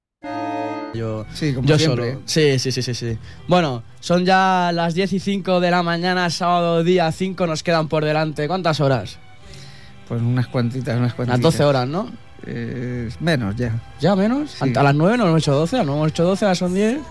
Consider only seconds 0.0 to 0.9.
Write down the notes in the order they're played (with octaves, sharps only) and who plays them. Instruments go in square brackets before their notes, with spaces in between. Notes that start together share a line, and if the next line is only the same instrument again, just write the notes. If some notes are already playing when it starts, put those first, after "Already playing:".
[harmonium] A2 [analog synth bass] D4 [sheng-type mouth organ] D#4 D#5 [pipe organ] C#5 F5